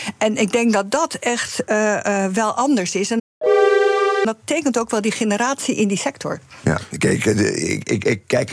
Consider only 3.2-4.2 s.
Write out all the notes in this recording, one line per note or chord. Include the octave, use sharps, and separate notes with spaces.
G4 G#4 B4 D#5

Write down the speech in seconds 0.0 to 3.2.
En ik denk dat dat echt eh, wel anders is. En